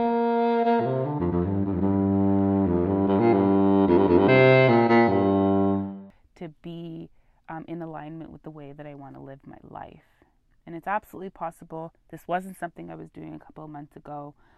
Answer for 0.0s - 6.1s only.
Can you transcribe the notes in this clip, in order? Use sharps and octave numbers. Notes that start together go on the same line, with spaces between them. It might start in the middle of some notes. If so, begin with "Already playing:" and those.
Already playing: A#3
A#3
A#2
C3
D3
F2
F2
G2
G2
F2
G2
F2
G2
G2
A#2
G2
F2
G2
F2
G2
C3
A#2
A#2
G2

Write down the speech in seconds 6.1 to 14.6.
to be um, in alignment with the way that I want to live my life. And it's absolutely possible. This wasn't something I was doing a couple of months ago,